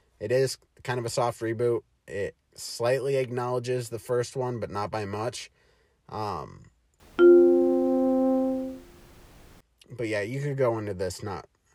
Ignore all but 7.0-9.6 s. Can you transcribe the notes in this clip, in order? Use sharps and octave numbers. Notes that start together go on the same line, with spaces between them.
C4 F4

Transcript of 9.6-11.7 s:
but yeah, you could go into this not